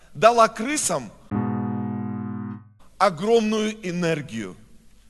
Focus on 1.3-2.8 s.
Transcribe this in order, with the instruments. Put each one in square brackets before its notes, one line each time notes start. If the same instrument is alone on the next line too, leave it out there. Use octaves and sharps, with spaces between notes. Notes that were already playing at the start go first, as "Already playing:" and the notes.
[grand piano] G#2 B2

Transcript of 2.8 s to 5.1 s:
огромную энергию.